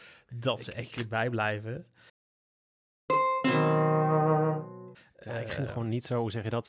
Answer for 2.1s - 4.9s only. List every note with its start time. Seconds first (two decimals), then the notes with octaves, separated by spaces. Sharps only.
3.10 C5
3.44 B2 D#3 F#3 C4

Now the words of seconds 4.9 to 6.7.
Ja, ik vind Eh, het gewoon niet zo, hoe zeg je dat?